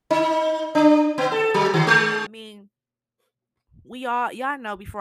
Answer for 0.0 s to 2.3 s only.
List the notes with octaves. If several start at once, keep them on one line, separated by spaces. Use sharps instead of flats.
D#4
D4
B3
A4
F#3
D#3
G#3